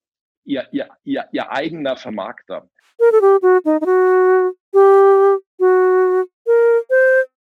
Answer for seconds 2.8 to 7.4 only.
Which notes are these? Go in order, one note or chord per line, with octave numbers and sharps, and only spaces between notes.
A#4
A4
G4
F#4
D#4
D#4
F#4
G4
F#4
A#4
C5